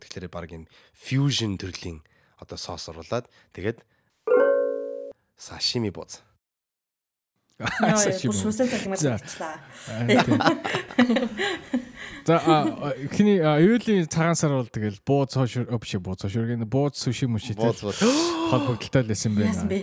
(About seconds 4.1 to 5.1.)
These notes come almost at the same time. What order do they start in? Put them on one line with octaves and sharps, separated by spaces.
A4 B4 G4 C#4 C#5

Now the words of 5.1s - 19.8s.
сашими бууз. Бүр мөн. шүсээ залгамаар За. а, юулийн цагаан сар бол тэгэл бууз хошор биш бууз хошор гэнэ бууз мүшитэй Бууз бууз. холбогдолтой л байсан байна.